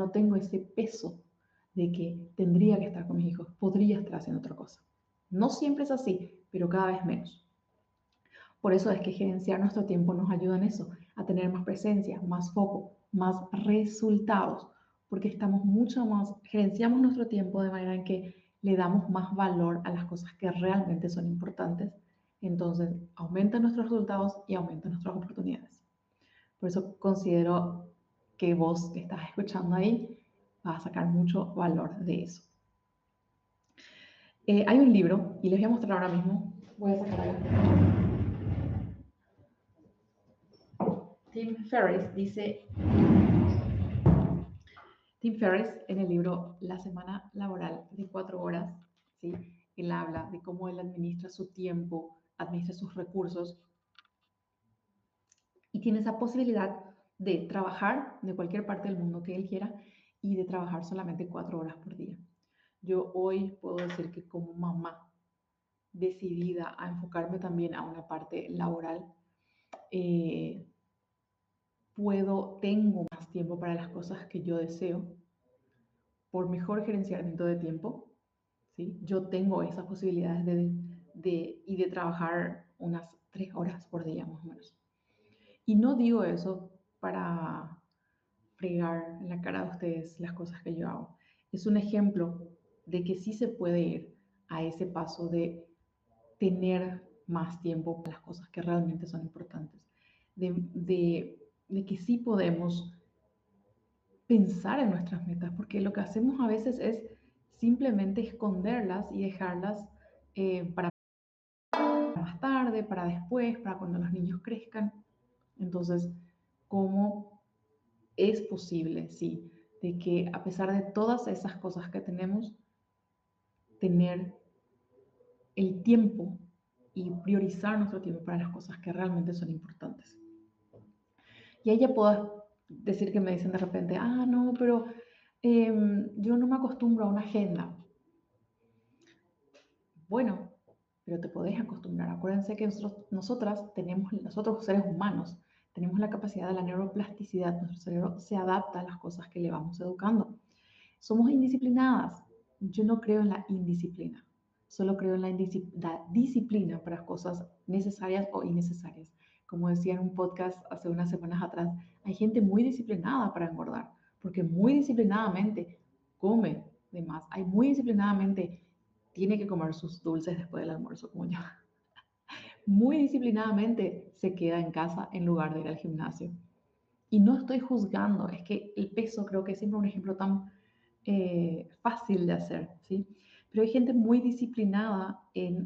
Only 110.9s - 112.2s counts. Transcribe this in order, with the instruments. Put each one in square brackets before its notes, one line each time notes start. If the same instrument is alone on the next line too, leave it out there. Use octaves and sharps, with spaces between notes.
[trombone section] A#3 B3 D4 [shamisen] E4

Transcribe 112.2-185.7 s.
más tarde, para después, para cuando los niños crezcan. Entonces, ¿cómo es posible, sí, de que a pesar de todas esas cosas que tenemos, tener el tiempo y priorizar nuestro tiempo para las cosas que realmente son importantes? Y ahí ya puedo decir que me dicen de repente, ah, no, pero em, yo no me acostumbro a una agenda. Bueno, pero te podés acostumbrar. Acuérdense que nosotros, nosotras tenemos, nosotros seres humanos, tenemos la capacidad de la neuroplasticidad. Nuestro cerebro se adapta a las cosas que le vamos educando. Somos indisciplinadas. Yo no creo en la indisciplina. Solo creo en la, la disciplina para cosas necesarias o innecesarias. Como decía en un podcast hace unas semanas atrás, hay gente muy disciplinada para engordar, porque muy disciplinadamente come de más. Hay muy disciplinadamente tiene que comer sus dulces después del almuerzo, como yo. Muy disciplinadamente se queda en casa en lugar de ir al gimnasio. Y no estoy juzgando, es que el peso creo que es siempre un ejemplo tan eh, fácil de hacer, ¿sí? Pero hay gente muy disciplinada en